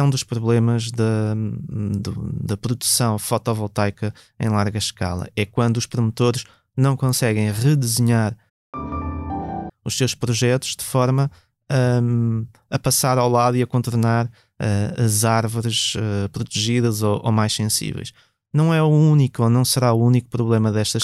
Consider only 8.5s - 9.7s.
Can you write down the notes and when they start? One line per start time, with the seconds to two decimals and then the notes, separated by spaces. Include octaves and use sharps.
8.74 E1 D2 C3 D6
8.92 D6
9.01 A5
9.30 A1 A2 E3 G3 G5
9.40 F#5
9.49 G5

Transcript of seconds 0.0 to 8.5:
é um dos problemas da, da produção fotovoltaica em larga escala. É quando os promotores não conseguem redesenhar